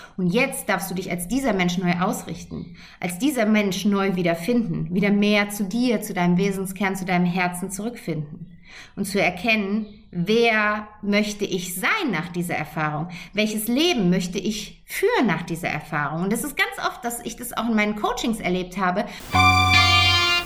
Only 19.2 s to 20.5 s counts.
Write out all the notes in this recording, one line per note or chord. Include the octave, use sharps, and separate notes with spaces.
F#2 F#5 C6 D6
F4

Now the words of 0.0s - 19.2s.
Und jetzt darfst du dich als dieser Mensch neu ausrichten, als dieser Mensch neu wiederfinden, wieder mehr zu dir, zu deinem Wesenskern, zu deinem Herzen zurückfinden und zu erkennen, wer möchte ich sein nach dieser Erfahrung? Welches Leben möchte ich führen nach dieser Erfahrung? Und das ist ganz oft, dass ich das auch in meinen Coachings erlebt habe.